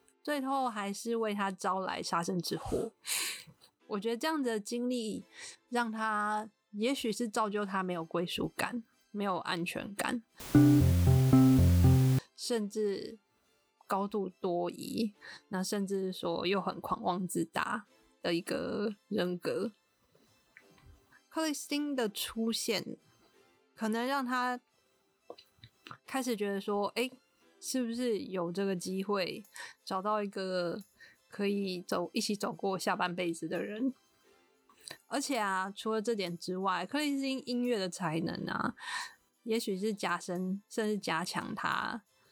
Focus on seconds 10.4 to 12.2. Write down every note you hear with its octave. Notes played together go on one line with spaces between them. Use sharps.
C3 D4
F2
C3
C3 C4
F2
C3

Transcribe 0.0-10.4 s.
最后还是为他招来杀身之祸。我觉得这样的经历让他，也许是造就他没有归属感、没有安全感，